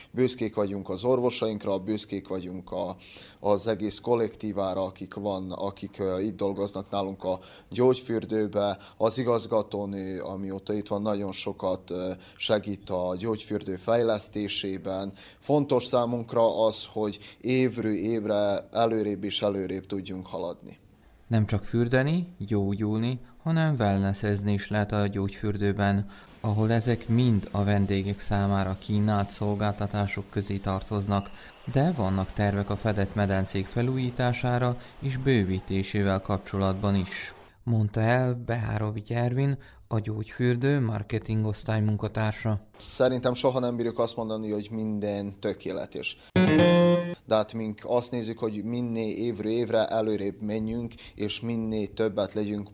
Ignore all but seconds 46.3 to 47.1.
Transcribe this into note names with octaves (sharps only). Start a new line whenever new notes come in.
F#3
D#3
F3